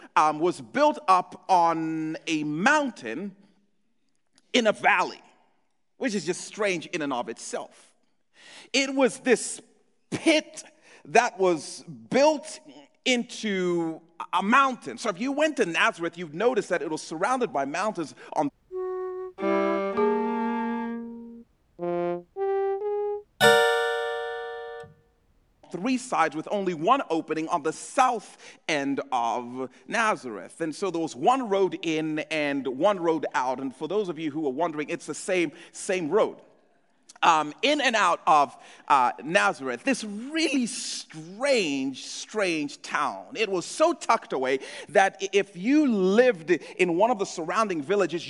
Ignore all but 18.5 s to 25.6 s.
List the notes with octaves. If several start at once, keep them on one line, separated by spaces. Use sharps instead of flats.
F#4
G3 E4
A#3 G#4 A5
F3
G4
G#4
A#4 D5 F#5